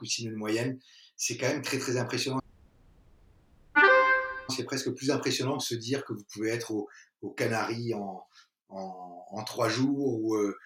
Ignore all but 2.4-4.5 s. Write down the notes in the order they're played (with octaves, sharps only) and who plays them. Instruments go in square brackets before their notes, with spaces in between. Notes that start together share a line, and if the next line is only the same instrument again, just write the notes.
[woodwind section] D4
G4
C5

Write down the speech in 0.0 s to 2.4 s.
6 000 de moyenne, c'est quand même très très impressionnant.